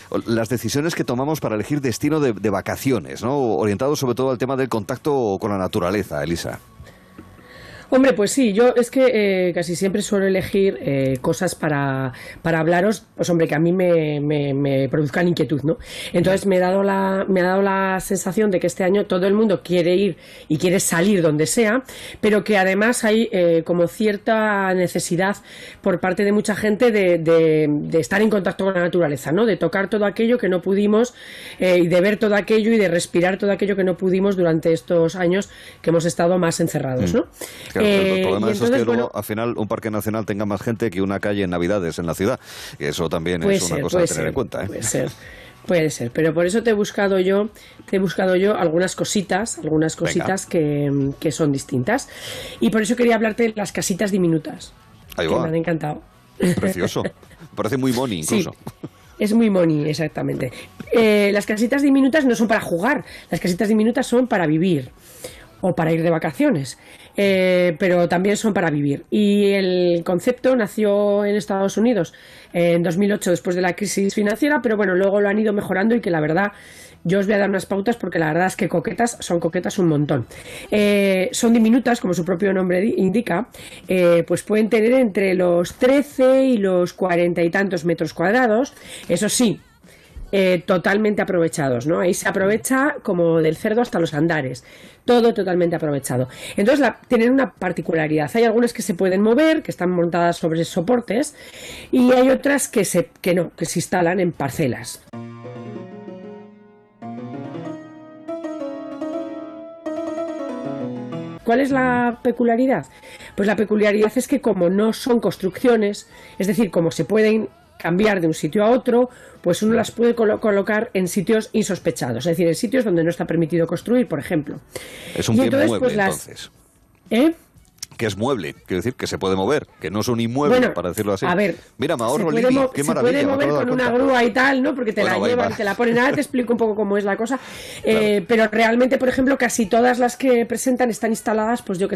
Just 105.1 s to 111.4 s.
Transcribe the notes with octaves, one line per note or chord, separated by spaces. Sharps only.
A#2 A#3
B2 B3
A#2 A#3
G#3
F#3
G#3
F#3
G#3
A#2 A#3
B2 B3
C#3 C#4
D#3 D#4
E3 E4
D#4 D#5
E4 E5
D#4 D#5
C#4 C#5
C#4 C#5
D#4 D#5
E4 E5
D#4 D#5
E4 E5
D#4 D#5
E4 E5
D#4 D#5
C#4 C#5
B3 B4
C#3 C#4
B2 B3
G#3 G#4
E3 E4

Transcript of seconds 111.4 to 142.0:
¿Cuál es la peculiaridad? Pues la peculiaridad es que como no son construcciones, es decir, como se pueden cambiar de un sitio a otro, pues uno las puede colocar en sitios insospechados, es decir, en sitios donde no está permitido construir, por ejemplo. Es un bien mueble, pues, entonces. ¿Eh? que es mueble, quiero decir que se puede mover, que no es un inmueble, para decirlo así. A ver, mira, me ahorro qué maravilla. Se puede mover con una grúa y tal, ¿no? Porque te la llevan, te la ponen. Ahora te explico un poco cómo es la cosa. Eh, pero realmente, por ejemplo, casi todas las que presentan están instaladas, pues yo que